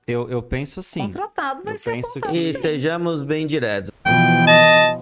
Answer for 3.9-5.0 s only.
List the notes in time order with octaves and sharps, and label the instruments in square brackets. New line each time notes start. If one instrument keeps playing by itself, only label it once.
[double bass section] B2 E3 F3 [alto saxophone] G5
[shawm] D#5 [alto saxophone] A5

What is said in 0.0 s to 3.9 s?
Eu, eu penso assim. Contratado vai Eu ser apontado. E sim. sejamos bem diretos.